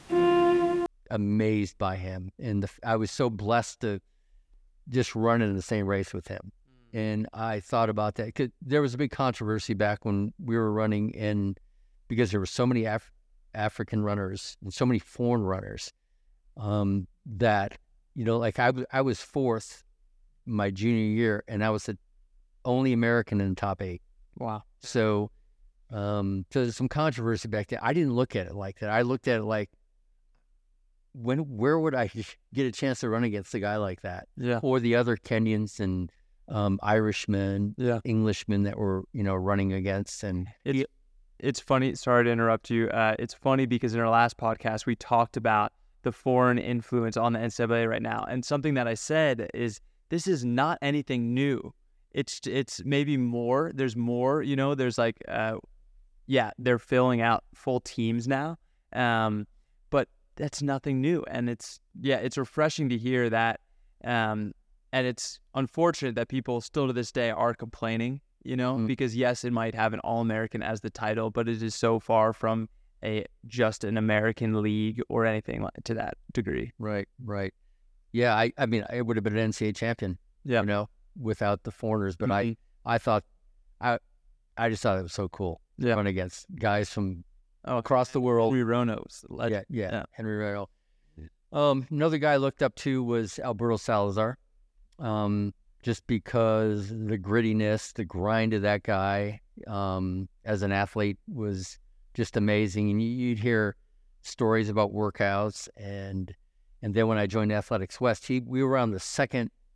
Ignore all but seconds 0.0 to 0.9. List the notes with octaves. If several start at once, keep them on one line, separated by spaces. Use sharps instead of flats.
F4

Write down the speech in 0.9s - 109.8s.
amazed by him, and the, I was so blessed to just run in the same race with him. And I thought about that because there was a big controversy back when we were running in because there were so many Af- African runners and so many foreign runners um, that you know, like I, w- I was fourth my junior year, and I was the only American in the top eight. Wow. So, um, so there's some controversy back then. I didn't look at it like that. I looked at it like, when where would I get a chance to run against a guy like that, Yeah. or the other Kenyans and um, Irishmen, Yeah. Englishmen that were you know running against, and It's it's funny. Sorry to interrupt you. Uh, it's funny because in our last podcast we talked about the foreign influence on the NCAA right now, and something that I said is this is not anything new. It's it's maybe more. There's more. You know, there's like, uh, yeah, they're filling out full teams now, um, but that's nothing new, and it's yeah, it's refreshing to hear that. Um, and it's unfortunate that people still to this day are complaining you know, Mm. because yes, it might have an All American as the title, but it is so far from a just an American league or anything to that degree. right, right, yeah. I I mean, it would have been an NCAA champion, Yeah. you know, without the foreigners. But Mhm. I I thought I I just thought it was so cool Yeah. run against guys from Oh, across the world. Henry Rono Yeah, yeah, Yeah. Henry Rail. Um, another guy I looked up to was Alberto Salazar, um, just because the grittiness, the grind of that guy um, as an athlete was just amazing. And you, you'd hear stories about workouts, and and then when I joined Athletics West, he we were on the second